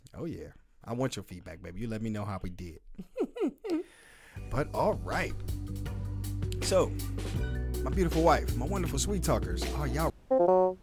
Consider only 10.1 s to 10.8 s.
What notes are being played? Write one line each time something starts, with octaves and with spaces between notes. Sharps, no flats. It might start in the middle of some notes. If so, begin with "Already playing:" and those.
C4
F3
F#3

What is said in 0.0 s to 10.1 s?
Oh yeah. I want your feedback, baby. You let me know how we did. but all right. So, my beautiful wife, my wonderful sweet talkers, are y'all